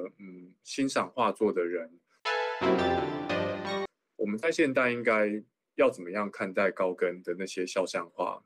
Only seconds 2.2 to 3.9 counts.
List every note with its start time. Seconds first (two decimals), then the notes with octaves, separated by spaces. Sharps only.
2.25 A4 B4 E5 F5 G#5 A5
2.61 F#2 C3 F#3 A#3 C4 E4
2.78 F2 G4 A6
2.97 D3
3.29 G2 F3 D4 D#5
3.65 G3 C#6 A#6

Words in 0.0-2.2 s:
嗯欣赏画作的人，